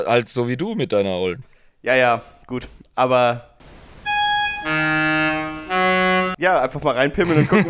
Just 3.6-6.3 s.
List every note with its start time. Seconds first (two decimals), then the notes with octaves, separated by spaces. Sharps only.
4.06 G#5
4.64 D#3
5.69 F#3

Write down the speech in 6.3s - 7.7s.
ja, einfach mal reinpimmeln und gucken,